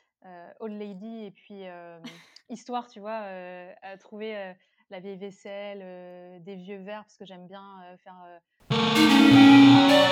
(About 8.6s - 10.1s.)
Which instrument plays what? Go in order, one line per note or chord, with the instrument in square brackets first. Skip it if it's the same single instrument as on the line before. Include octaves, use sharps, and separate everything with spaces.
[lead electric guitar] A3 A#4
[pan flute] D#4
C#4
[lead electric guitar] B2 G5
C#5 A#5
[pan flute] D5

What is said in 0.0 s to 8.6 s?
old lady et puis histoire, tu vois, à trouver la vieille vaisselle, des vieux verres, parce que j'aime bien faire